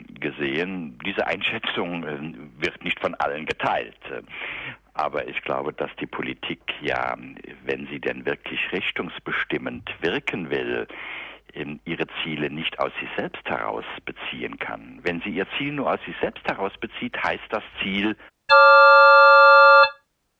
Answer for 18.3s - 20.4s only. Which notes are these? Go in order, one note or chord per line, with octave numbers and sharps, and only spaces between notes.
C#5 A5 D6 F6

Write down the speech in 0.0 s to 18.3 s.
gesehen. Diese Einschätzung äh, wird nicht von allen geteilt. Aber ich glaube, dass die Politik ja, wenn sie denn wirklich richtungsbestimmend wirken will, ihre Ziele nicht aus sich selbst heraus beziehen kann. Wenn sie ihr Ziel nur aus sich selbst heraus bezieht, heißt das Ziel